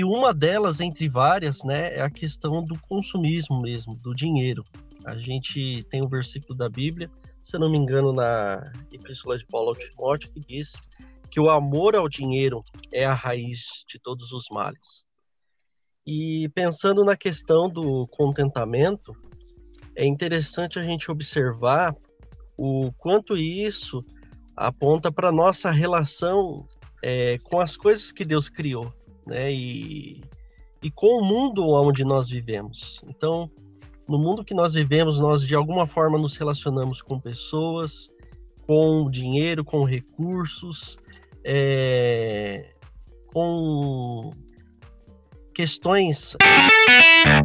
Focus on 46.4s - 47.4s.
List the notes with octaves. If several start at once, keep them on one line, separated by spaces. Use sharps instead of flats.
G4 A4
C#4 A#5
A4
B3
E4
D2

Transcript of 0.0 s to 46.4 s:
uma delas, entre várias, né, é a questão do consumismo mesmo, do dinheiro. A gente tem um versículo da Bíblia, se eu não me engano, na Epístola de Paulo ao Timóteo, que diz que o amor ao dinheiro é a raiz de todos os males. E pensando na questão do contentamento, é interessante a gente observar o quanto isso aponta para nossa relação é, com as coisas que Deus criou, né? E, e com o mundo onde nós vivemos. Então, no mundo que nós vivemos, nós de alguma forma nos relacionamos com pessoas, com dinheiro, com recursos, é, com questões